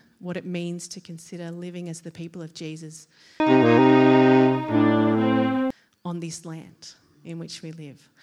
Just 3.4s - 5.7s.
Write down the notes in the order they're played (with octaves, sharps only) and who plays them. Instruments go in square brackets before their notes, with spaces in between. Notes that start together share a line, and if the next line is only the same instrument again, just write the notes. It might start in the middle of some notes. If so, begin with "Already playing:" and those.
Already playing: [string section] D#4
[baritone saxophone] C3
A#2
C3
[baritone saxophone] A2 [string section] D4
[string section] C4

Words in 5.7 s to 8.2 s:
on this land in which we live.